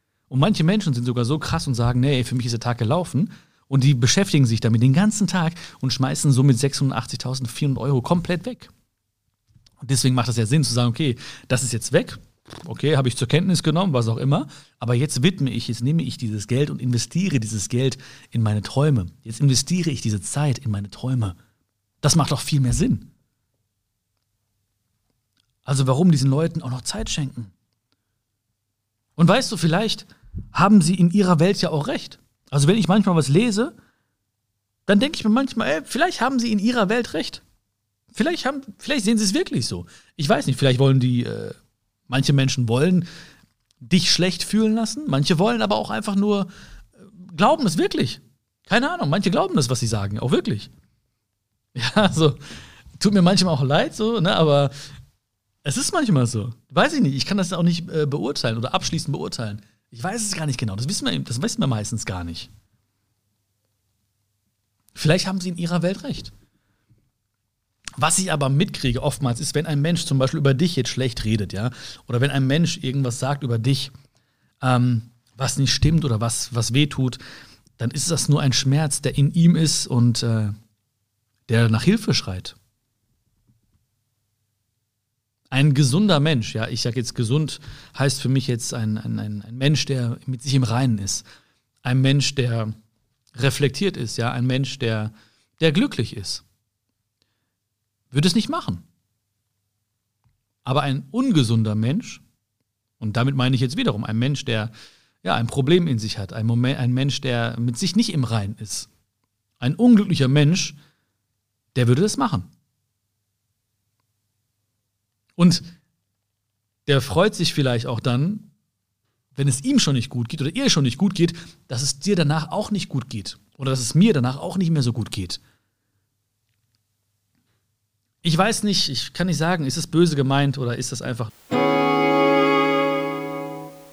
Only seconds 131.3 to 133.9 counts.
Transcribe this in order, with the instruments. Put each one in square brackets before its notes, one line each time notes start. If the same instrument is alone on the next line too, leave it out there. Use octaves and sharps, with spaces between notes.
[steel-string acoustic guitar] D#3 B3 E4 [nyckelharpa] C#4 C#5 [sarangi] G#4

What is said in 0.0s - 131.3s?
Und manche Menschen sind sogar so krass und sagen, nee, für mich ist der Tag gelaufen. Und die beschäftigen sich damit den ganzen Tag und schmeißen somit 86.400 Euro komplett weg. Und deswegen macht es ja Sinn zu sagen, okay, das ist jetzt weg. Okay, habe ich zur Kenntnis genommen, was auch immer. Aber jetzt widme ich, jetzt nehme ich dieses Geld und investiere dieses Geld in meine Träume. Jetzt investiere ich diese Zeit in meine Träume. Das macht doch viel mehr Sinn. Also warum diesen Leuten auch noch Zeit schenken? Und weißt du, vielleicht haben sie in ihrer Welt ja auch recht. Also wenn ich manchmal was lese, dann denke ich mir manchmal, ey, vielleicht haben sie in ihrer Welt recht. Vielleicht, haben, vielleicht sehen sie es wirklich so. Ich weiß nicht, vielleicht wollen die, äh, manche Menschen wollen dich schlecht fühlen lassen, manche wollen aber auch einfach nur äh, glauben es wirklich. Keine Ahnung, manche glauben das, was sie sagen, auch wirklich. Ja, so, tut mir manchmal auch leid, so, ne, aber es ist manchmal so. Weiß ich nicht. Ich kann das auch nicht äh, beurteilen oder abschließend beurteilen. Ich weiß es gar nicht genau. Das wissen wir, das wissen wir meistens gar nicht. Vielleicht haben sie in ihrer Welt recht. Was ich aber mitkriege oftmals ist, wenn ein Mensch zum Beispiel über dich jetzt schlecht redet, ja, oder wenn ein Mensch irgendwas sagt über dich, ähm, was nicht stimmt oder was, was weh tut, dann ist das nur ein Schmerz, der in ihm ist und äh, der nach Hilfe schreit. Ein gesunder Mensch, ja, ich sage jetzt gesund, heißt für mich jetzt ein, ein, ein, Mensch, der mit sich im Reinen ist. Ein Mensch, der reflektiert ist, ja, ein Mensch, der, der glücklich ist. Würde es nicht machen. Aber ein ungesunder Mensch, und damit meine ich jetzt wiederum ein Mensch, der ja ein Problem in sich hat, ein, Moment, ein Mensch, der mit sich nicht im Reinen ist, ein unglücklicher Mensch, der würde das machen. Und der freut sich vielleicht auch dann, wenn es ihm schon nicht gut geht oder ihr schon nicht gut geht, dass es dir danach auch nicht gut geht. Oder dass es mir danach auch nicht mehr so gut geht. Ich weiß nicht, ich kann nicht sagen, ist es böse gemeint oder ist das einfach